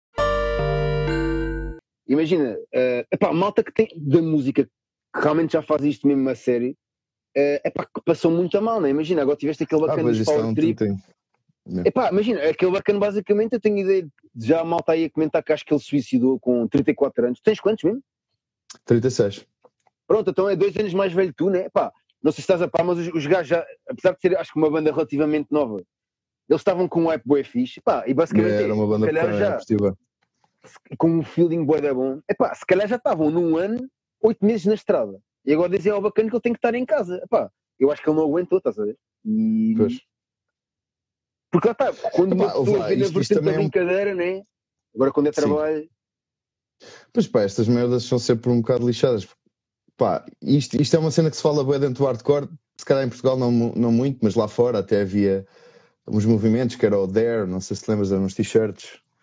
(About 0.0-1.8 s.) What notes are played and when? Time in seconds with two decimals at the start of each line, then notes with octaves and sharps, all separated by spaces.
0.18 G1 A#4 D5 B5 C6 D6 F6
0.59 D3
1.07 E4 F#6 G6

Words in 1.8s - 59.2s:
imagina, é epá, a malta que tem da música que realmente já faz isto mesmo a sério, é epá, que passou muito a mal, né? Imagina, agora tiveste aquele Ah, bacana dos isso é Power Trip. tem. Epá, imagina, aquele bacana basicamente eu tenho ideia de já a malta aí a comentar que acho que ele suicidou com 34 anos. Tens quantos mesmo? 36. Pronto, então é dois anos mais velho que tu, né? Epá, não sei se estás a par, mas os, os gajos já, apesar de ser acho que uma banda relativamente nova, eles estavam com um hype bué fixe, epá, e basicamente é Era isso. uma banda se calhar já, festiva. com um feeling bué da bom. Epá, se calhar já estavam num ano, oito meses na estrada. E agora dizem ao bacana que ele tem que estar em casa. Epá, eu acho que ele não aguentou, estás a ver? E... Pois. Porque lá está, quando uma Epá, ouve pessoa vê na vertente da é um- brincadeira, né? Agora quando é Sim. trabalho. Pois pá, estas merdas são sempre um bocado lixadas. Pá, isto, isto é uma cena que se fala bem dentro do hardcore, se calhar em Portugal não, não muito, mas lá fora até havia uns movimentos que era o Dare, não sei se lembras, eram uns t-shirts.